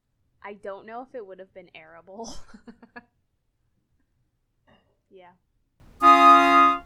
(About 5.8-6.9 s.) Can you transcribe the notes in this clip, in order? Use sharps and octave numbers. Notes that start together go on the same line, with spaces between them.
C#4 F4 F5 D#6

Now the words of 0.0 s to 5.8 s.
I don't know if it would have been airable. yeah,